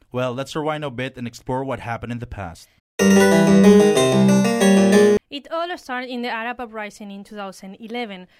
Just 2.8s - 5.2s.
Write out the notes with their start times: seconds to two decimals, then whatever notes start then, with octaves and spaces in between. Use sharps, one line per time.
2.99 G2 A#4
3.10 A#4
3.16 G3 B4
3.32 E3
3.47 G2
3.64 G#3
3.80 D#3
3.96 C3 C5
4.12 C2
4.29 D4
4.45 A#3
4.61 G3 C#5
4.77 A#2
4.92 G#3 D5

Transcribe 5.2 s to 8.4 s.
It all started in the Arab uprising in 2011.